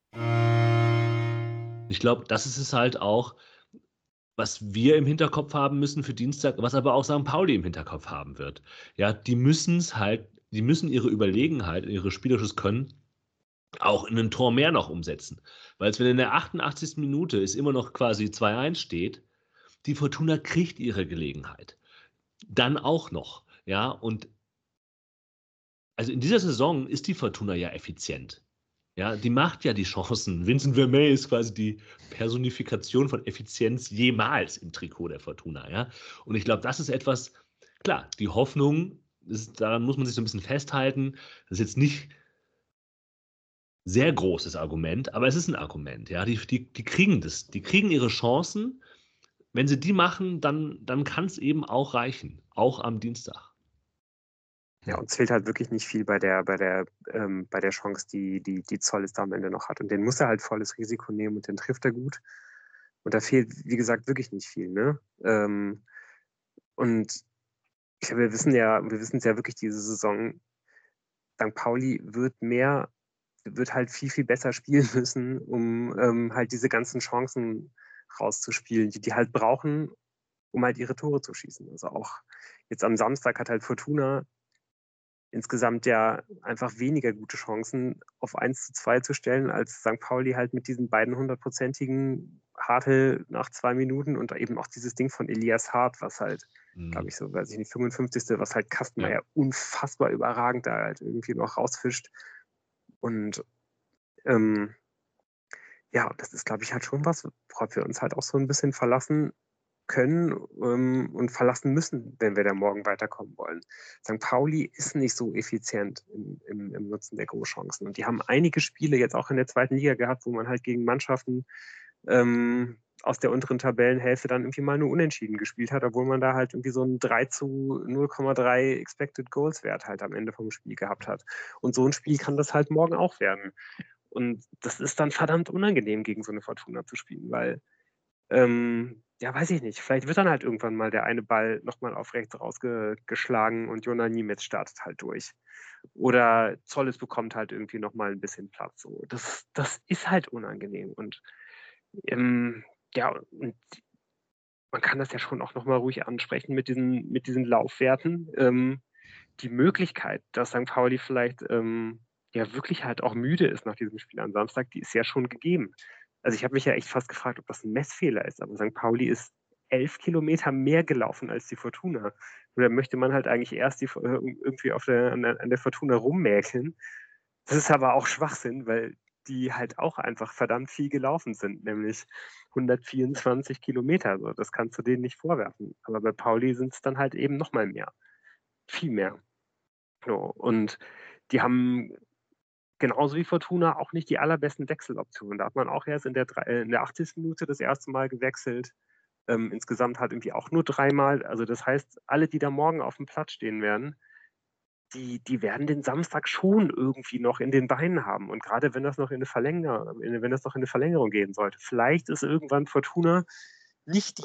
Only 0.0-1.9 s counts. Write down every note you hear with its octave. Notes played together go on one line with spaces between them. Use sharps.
A#2 D#4 F4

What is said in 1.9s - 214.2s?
ich glaube, das ist es halt auch, was wir im Hinterkopf haben müssen für Dienstag, was aber auch St. Pauli im Hinterkopf haben wird. Ja, die müssen es halt, die müssen ihre Überlegenheit, ihre spielerisches Können auch in ein Tor mehr noch umsetzen. Weil es, wenn in der 88. Minute es immer noch quasi 2-1 steht, die Fortuna kriegt ihre Gelegenheit. Dann auch noch. Ja, und also in dieser Saison ist die Fortuna ja effizient. Ja, die macht ja die Chancen. Vincent Vermey ist quasi die Personifikation von Effizienz jemals im Trikot der Fortuna. Ja, und ich glaube, das ist etwas, klar, die Hoffnung, ist, daran muss man sich so ein bisschen festhalten. Das ist jetzt nicht sehr großes Argument, aber es ist ein Argument. Ja, die, die, die kriegen das, die kriegen ihre Chancen. Wenn sie die machen, dann, dann kann es eben auch reichen, auch am Dienstag. Ja, uns fehlt halt wirklich nicht viel bei der, bei der, ähm, bei der Chance, die, die, die Zoll da am Ende noch hat. Und den muss er halt volles Risiko nehmen und den trifft er gut. Und da fehlt, wie gesagt, wirklich nicht viel. Ne? Ähm, und ich, wir wissen ja, wir wissen es ja wirklich diese Saison, St. Pauli wird mehr wird halt viel, viel besser spielen müssen, um ähm, halt diese ganzen Chancen rauszuspielen, die die halt brauchen, um halt ihre Tore zu schießen. Also auch jetzt am Samstag hat halt Fortuna insgesamt ja einfach weniger gute Chancen auf 1 zu 2 zu stellen, als St. Pauli halt mit diesen beiden hundertprozentigen Hartel nach zwei Minuten und eben auch dieses Ding von Elias Hart, was halt, mhm. glaube ich, so, weiß ich nicht, 55. was halt Kastenmeier ja. unfassbar überragend da halt irgendwie noch rausfischt. Und ähm, ja, das ist, glaube ich, halt schon was, worauf wir uns halt auch so ein bisschen verlassen können ähm, und verlassen müssen, wenn wir da morgen weiterkommen wollen. St. Pauli ist nicht so effizient im, im, im Nutzen der Großchancen. Und die haben einige Spiele jetzt auch in der zweiten Liga gehabt, wo man halt gegen Mannschaften ähm, aus der unteren Tabellenhälfte dann irgendwie mal nur unentschieden gespielt hat, obwohl man da halt irgendwie so einen 3 zu 0,3 Expected Goals Wert halt am Ende vom Spiel gehabt hat. Und so ein Spiel kann das halt morgen auch werden. Und das ist dann verdammt unangenehm, gegen so eine Fortuna zu spielen, weil, ähm, ja, weiß ich nicht, vielleicht wird dann halt irgendwann mal der eine Ball nochmal auf rechts rausgeschlagen und Jona Niemetz startet halt durch. Oder Zolles bekommt halt irgendwie nochmal ein bisschen Platz. So. Das, das ist halt unangenehm. Und ähm, ja, und man kann das ja schon auch nochmal ruhig ansprechen mit diesen, mit diesen Laufwerten. Ähm, die Möglichkeit, dass St. Pauli vielleicht ähm, ja wirklich halt auch müde ist nach diesem Spiel am Samstag, die ist ja schon gegeben. Also ich habe mich ja echt fast gefragt, ob das ein Messfehler ist, aber St. Pauli ist elf Kilometer mehr gelaufen als die Fortuna. Oder möchte man halt eigentlich erst die, äh, irgendwie auf der, an, der, Fortuna rummäkeln? Das ist aber auch Schwachsinn, weil die halt auch einfach verdammt viel gelaufen sind, nämlich 124 Kilometer. So, das kannst du denen nicht vorwerfen. Aber bei Pauli sind es dann halt eben nochmal mehr. Viel mehr. So, und die haben genauso wie Fortuna auch nicht die allerbesten Wechseloptionen. Da hat man auch erst in der, äh, in der 80. Minute das erste Mal gewechselt. Ähm, insgesamt hat irgendwie auch nur dreimal. Also das heißt, alle, die da morgen auf dem Platz stehen werden, die, die werden den Samstag schon irgendwie noch in den Beinen haben. Und gerade wenn das noch in eine Verlängerung, wenn das noch in eine Verlängerung gehen sollte, vielleicht ist irgendwann Fortuna nicht